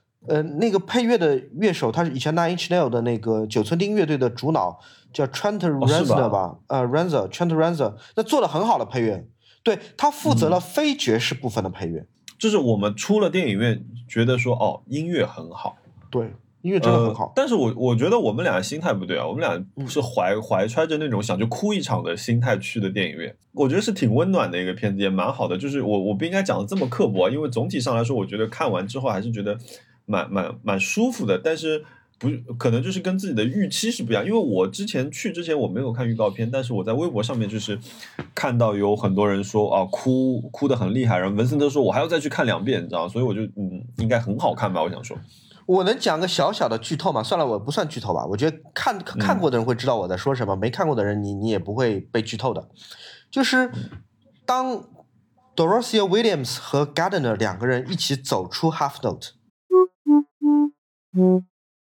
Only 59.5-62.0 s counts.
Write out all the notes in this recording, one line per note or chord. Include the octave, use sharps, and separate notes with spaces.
F#4
D4
D4
F#3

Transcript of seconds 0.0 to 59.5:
呃那个配乐的乐手，他是以前 Nine Inch Nails 的那个九寸钉乐队的主脑，叫 Trent 哦是吧 Reznor 吧？呃，Reznor Trent Reznor，那做的很好的配乐。对他负责了非爵士部分的配乐，就是我们出了电影院，觉得说哦，音乐很好，对，音乐真的很好呃。但是我我觉得我们俩心态不对啊，我们俩是怀怀揣着那种想去哭一场的心态去的电影院。我觉得是挺温暖的一个片子，也蛮好的。就是我我不应该讲的这么刻薄啊，因为总体上来说，我觉得看完之后还是觉得蛮蛮蛮舒服的。但是不可能就是跟自己的预期是不一样，因为我之前去之前我没有看预告片，但是我在微博上面就是看到有很多人说啊哭哭的很厉害，然后文森特说我还要再去看两遍，你知道吗？所以我就嗯应该很好看吧，我想说。我能讲个小小的剧透吗？算了，我不算剧透吧。我觉得看看过的人会知道我在说什么，没看过的人你你也不会被剧透的。就是当 Dorothea Williams 和 Gardner 两个人一起走出 Half Note，